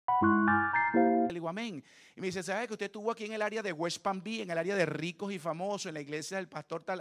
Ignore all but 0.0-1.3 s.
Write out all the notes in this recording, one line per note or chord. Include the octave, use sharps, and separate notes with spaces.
F#5 B5
G2 G#3 E4 C6 C#6 F#6
G#5 D6 F6 G6 A6
A#5 G6 A6 C7
A#3 E4 G4 C5 F5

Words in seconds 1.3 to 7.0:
Le digo, amén. Y me dice, ¿sabe que usted estuvo aquí en el área de West Palm Beach, en el área de ricos y famosos, en la iglesia del pastor tal?